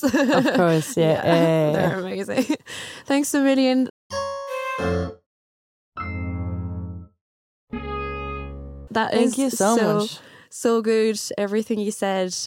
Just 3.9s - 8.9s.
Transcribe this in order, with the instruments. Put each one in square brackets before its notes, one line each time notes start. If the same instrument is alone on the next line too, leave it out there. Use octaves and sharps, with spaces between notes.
[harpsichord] C#5 A#5 C6
[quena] C5
[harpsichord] F2 A2 D3
[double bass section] F2 G#2 [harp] E6 C7
[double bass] C#2 [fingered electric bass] A#3 [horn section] G#4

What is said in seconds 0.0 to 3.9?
of course, yeah. yeah. yeah. They're amazing. thanks a million.